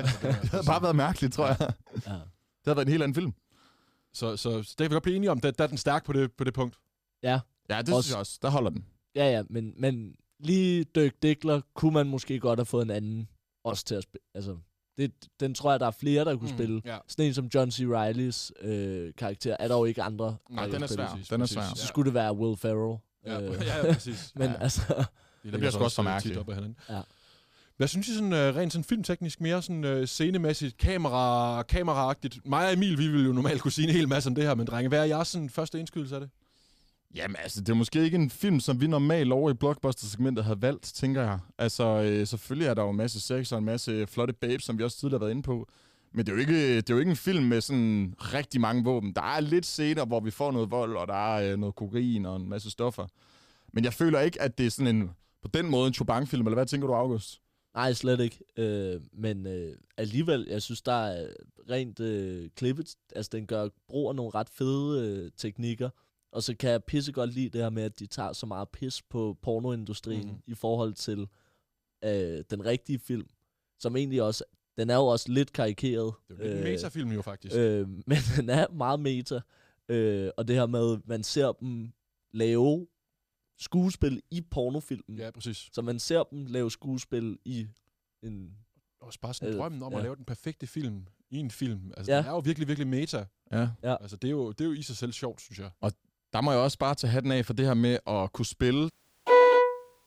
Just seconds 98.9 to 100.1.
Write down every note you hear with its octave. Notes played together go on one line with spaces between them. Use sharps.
B4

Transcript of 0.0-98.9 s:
det havde bare været mærkeligt, tror jeg. Det Ja. havde været en helt anden film. Så, så, så det kan vi godt blive enige om, der, der er den stærk på det, på det punkt. ja, Ja, det Også- synes jeg også. Der holder den. ja, ja, men, men lige Dirk Diggler kunne man måske godt have fået en anden også til at spille. Altså, det, den tror jeg, der er flere, der kunne mm. spille. Ja. Sådan en som John C. Reillys øh, karakter er der jo ikke andre. Nej, den er spille. svær. Præcis, Den er præcis. svær. Så skulle det være Will Ferrell. Ja, Øh, ja, ja, præcis. men Ja. altså, Det bliver sgu også for mærkeligt. op. Ja. Hvad synes I sådan, uh, rent sådan filmteknisk, mere sådan øh, scenemæssigt, kamera, kameraagtigt? Mig og Emil, vi ville jo normalt kunne sige en hel masse om det her, men drenge, hvad er jeres sådan, første indskydelse af det? Jamen altså, det er måske ikke en film, som vi normalt over i blockbuster-segmentet havde valgt, tænker jeg. Altså, øh, selvfølgelig er der jo en masse sex og en masse flotte babes, som vi også tidligere har været inde på. Men det er, jo ikke, det er jo ikke en film med sådan rigtig mange våben. Der er lidt scener, hvor vi får noget vold, og der er øh, noget kokain og en masse stoffer. Men jeg føler ikke, at det er sådan en, på den måde en Chobang-film, eller hvad tænker du, August? Nej, slet ikke. Øh, men øh, alligevel, jeg synes, der er rent øh, klippet. Altså, den gør brug af nogle ret fede øh, teknikker. Og så kan jeg pisse godt lide det her med, at de tager så meget pis på pornoindustrien mm. i forhold til øh, den rigtige film. Som egentlig også, den er jo også lidt karikeret. Det er jo en metafilm jo faktisk. Øh, men den er meget meta. Øh, og det her med, man ser dem lave skuespil i pornofilmen. Ja, præcis. Så man ser dem lave skuespil i en... Også bare sådan Øh, drømmen om ja. at lave den perfekte film i en film. Altså, Ja. det er jo virkelig, virkelig meta. Ja. Altså, det er, jo, det er jo i sig selv sjovt, synes jeg. Der må jeg også bare tage hatten af for det her med at kunne spille